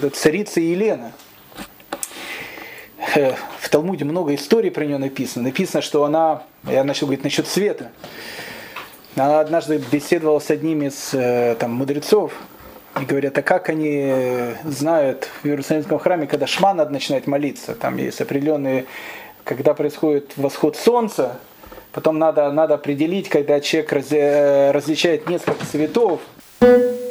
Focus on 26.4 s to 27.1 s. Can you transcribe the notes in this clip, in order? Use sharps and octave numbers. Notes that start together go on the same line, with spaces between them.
B3